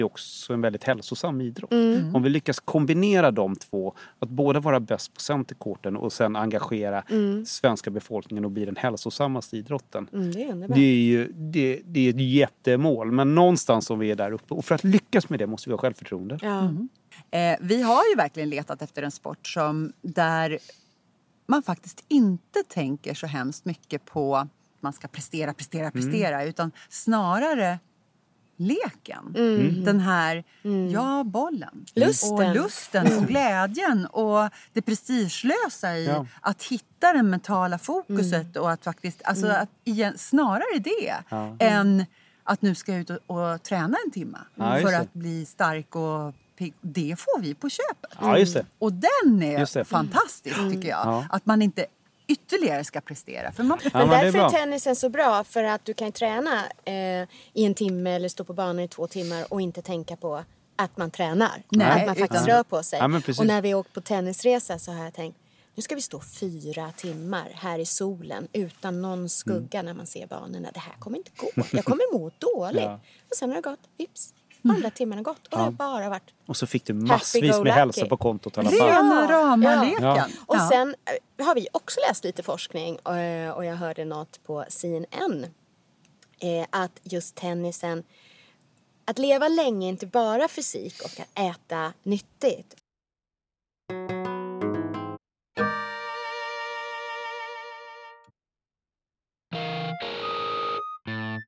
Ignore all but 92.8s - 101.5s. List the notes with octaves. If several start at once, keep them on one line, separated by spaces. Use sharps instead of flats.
F#3
F#3
B3
G#2
E3
C4
G#2 D#3 B3 A#4 D5 D6 G6 A6
E3 A#4 F5
G#4 A#4 C#5
D#6
A2 A6